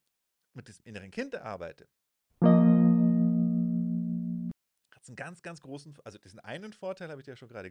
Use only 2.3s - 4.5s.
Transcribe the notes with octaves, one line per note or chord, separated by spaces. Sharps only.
F3 A#3 D#5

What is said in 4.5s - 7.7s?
hat's 'n ganz, ganz großen also, diesen einen Vorteil habe ich dir ja schon grade